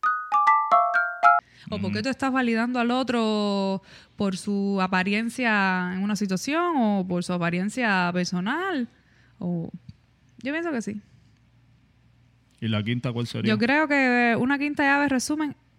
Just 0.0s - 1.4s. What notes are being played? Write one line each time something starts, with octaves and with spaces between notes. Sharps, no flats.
D#6 F#6
G#5 D6
A5 D6 B6
E5 F5 C#6 D6 E6
F6 G6
F5 G#5 E6 F6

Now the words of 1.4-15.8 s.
O por qué tú estás validando al otro por su apariencia en una situación o por su apariencia personal. O yo pienso que sí. ¿Y la quinta cuál sería? Yo creo que una quinta llave, resumen,